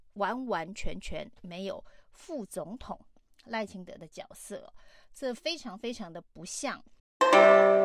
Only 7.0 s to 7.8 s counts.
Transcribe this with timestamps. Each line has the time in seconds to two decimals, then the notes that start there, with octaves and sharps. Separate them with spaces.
7.21 C5
7.33 C3 G3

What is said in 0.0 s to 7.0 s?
完完全全没有副总统赖清德的角色，这非常非常的不像。